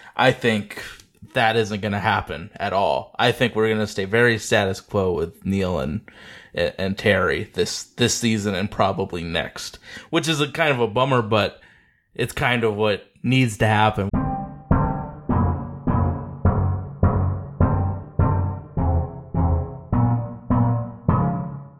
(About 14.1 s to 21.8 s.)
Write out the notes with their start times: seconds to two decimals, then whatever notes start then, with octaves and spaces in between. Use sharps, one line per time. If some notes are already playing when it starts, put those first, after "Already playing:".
14.13 D3 G3 C4
14.71 D3 G3 C4
15.29 F2 C#3 F#3 A#3
15.87 F2 C#3 F#3 A#3
16.44 F#2 C#3 F#3
17.02 F#2 C#3 F#3
17.60 F#2 D3 G3 C4
18.19 F#2 D3 G3 C4
18.77 E2 C3 E3
19.34 E2 C3 E3
19.92 A#2 F#3 B3
20.50 A#2 F#3 B3
21.08 C#3 F3 G#3